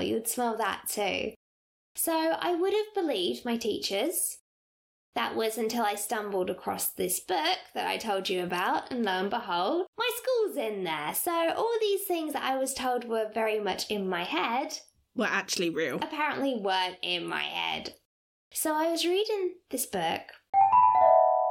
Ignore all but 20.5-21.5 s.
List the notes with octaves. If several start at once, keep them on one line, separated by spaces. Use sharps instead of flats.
G5
A5
B5
A5
F#5
E5
D#5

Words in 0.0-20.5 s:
You would smell that too. So I would have believed my teachers. That was until I stumbled across this book that I told you about, and lo and behold, my school's in there. So all these things that I was told were very much in my head Were actually real. apparently weren't in my head. So I was reading this book